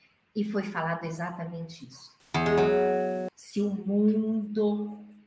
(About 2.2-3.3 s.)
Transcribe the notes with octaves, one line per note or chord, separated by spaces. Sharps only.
E2
G#3
F#3